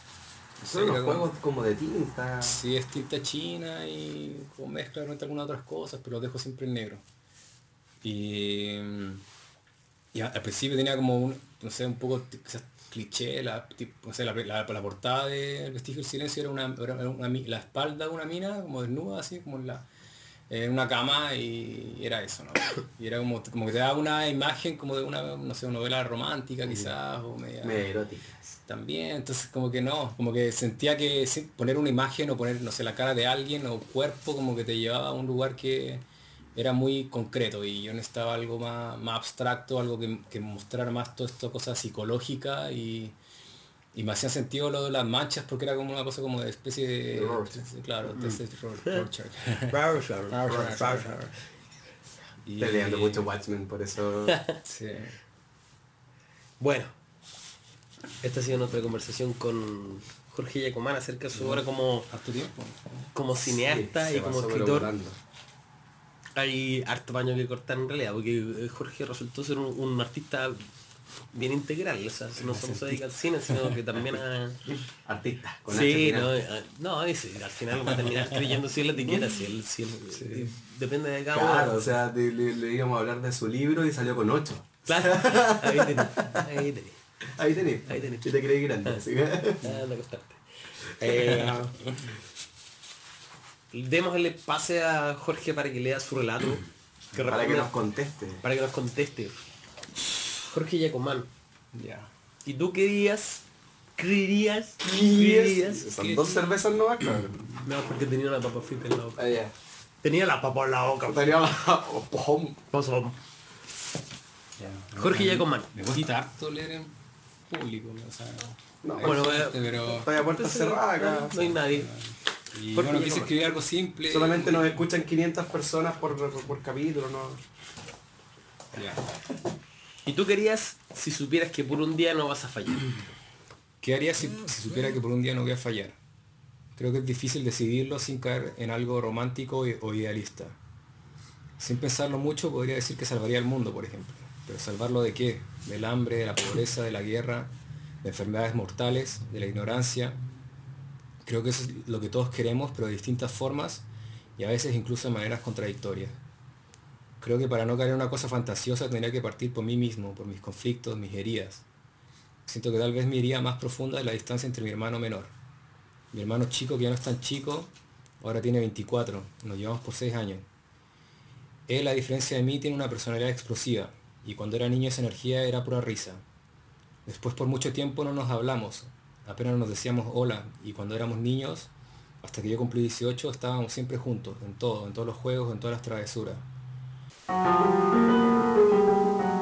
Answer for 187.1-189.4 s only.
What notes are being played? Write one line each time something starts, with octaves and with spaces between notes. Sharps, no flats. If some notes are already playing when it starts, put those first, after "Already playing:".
F#3 F#4
F3 F4
G3 G4
A#3 A#4
B3 B4
B3 B4
A4
A#3 A#4
G#3 G#4
G3 G4
G3 G4
G3 G4
F#3 F#4